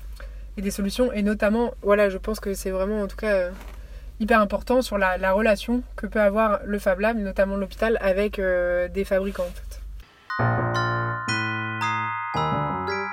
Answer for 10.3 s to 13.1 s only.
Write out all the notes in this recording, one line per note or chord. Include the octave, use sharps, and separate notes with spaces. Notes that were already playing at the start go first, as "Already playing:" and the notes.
Already playing: C6 D#6 F#6 A#6
A#1 A#2
A#1 A#2
C6 F6 A6
A2 F#6 B6 D#7 G7
A#5 D#6 G#6 C7
D#2 D#3 G#5 B5 E6
D2 D3
F#2 F#3
G3 F6 G#6 B6 D7